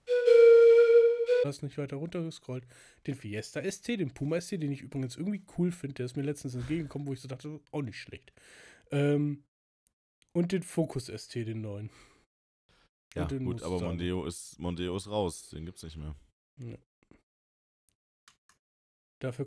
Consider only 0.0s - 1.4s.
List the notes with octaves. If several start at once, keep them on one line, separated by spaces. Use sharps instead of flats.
B4
A#4
B4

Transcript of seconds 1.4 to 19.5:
hast nicht weiter runtergescrollt. Den Fiesta ST, den Puma ST, den ich übrigens irgendwie cool finde. Der ist mir letztens entgegengekommen, wo ich so dachte, auch nicht schlecht. Ähm, und den Focus ST, den neuen. ja, gut, aber. Mondeo ist, Mondeo ist raus, den gibt's nicht mehr. Dafür